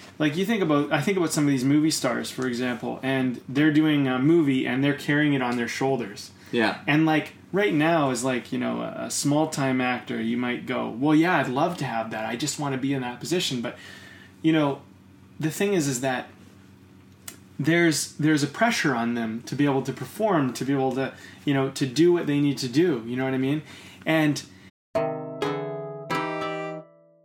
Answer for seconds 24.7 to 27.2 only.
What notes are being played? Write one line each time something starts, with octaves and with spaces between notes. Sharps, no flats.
C3 D#3 E5
D3 E3 G#4 A4
E3 D#4 E4 G4
D5 E5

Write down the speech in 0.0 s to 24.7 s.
like you think about i think about some of these movie stars for example and they're doing a movie and they're carrying it on their shoulders Yeah. and like right now is like you know a, small time actor you might go well yeah i'd love to have that. I just want to be in that position. But you know the thing is is that there's there's a pressure on them to be able to perform to be able to you know to do what they need to do. You know what i mean? And